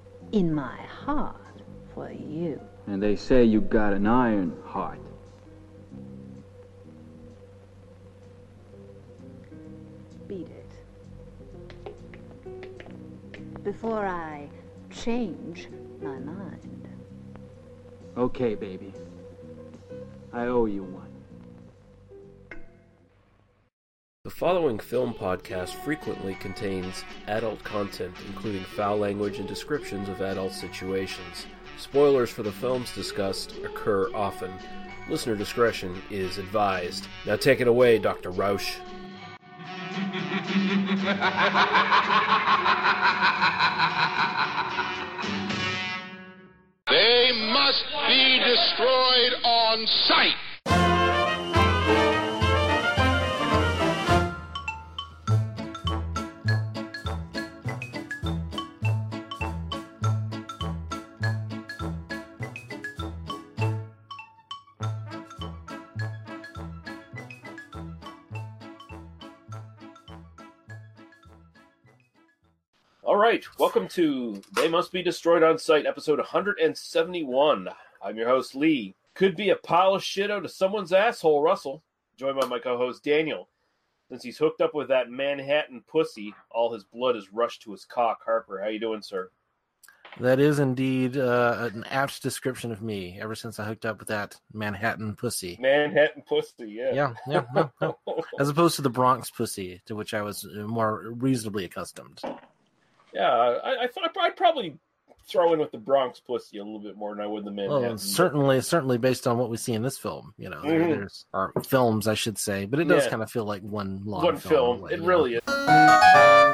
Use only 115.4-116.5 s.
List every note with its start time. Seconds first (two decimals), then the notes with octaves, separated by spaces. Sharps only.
115.48 C#4
115.68 D#3 F#5
115.88 D#5 C#6
116.02 F#5 G#5
116.14 C#3 D5 D6